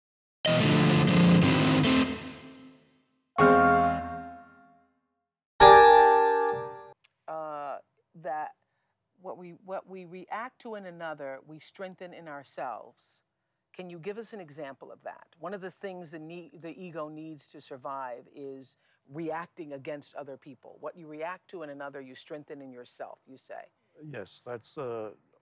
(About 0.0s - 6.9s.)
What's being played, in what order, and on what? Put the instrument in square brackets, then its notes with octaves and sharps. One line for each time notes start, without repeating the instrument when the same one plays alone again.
[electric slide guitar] B2 E3 D#5
D3 F3 A3
D3 F3 G#3
D3 D#3 C4 C#4 E4 F#4
A3 C4
[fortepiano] E2 G#3 C4 [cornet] F5 [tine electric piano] C#6 F6
[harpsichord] D4 G4 A#4 G#5 A5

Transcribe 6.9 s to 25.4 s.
uh, that what we what we react to in another, we strengthen in ourselves. Can you give us an example of that? One of the things the, need, the ego needs to survive is reacting against other people. What you react to in another, you strengthen in yourself, you say. Yes, that's uh,